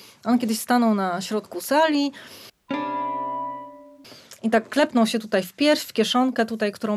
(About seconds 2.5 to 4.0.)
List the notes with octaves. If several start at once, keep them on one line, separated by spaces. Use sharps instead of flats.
C3 C#4 D4 B5